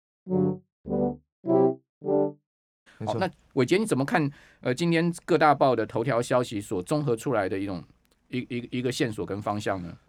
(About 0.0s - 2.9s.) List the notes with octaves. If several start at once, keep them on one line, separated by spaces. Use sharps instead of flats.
G2 D3 F#3
D2 D3 G3 B3
C3 F#3 C4 E4 G4
D3 G3 D4